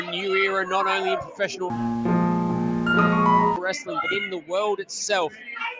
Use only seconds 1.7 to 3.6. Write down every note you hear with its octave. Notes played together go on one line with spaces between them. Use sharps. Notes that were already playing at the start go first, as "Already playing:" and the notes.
Already playing: A#2 G#5
F3 G#3
A#2
F6
F3 G#3 D#6
C#6
B5
A#5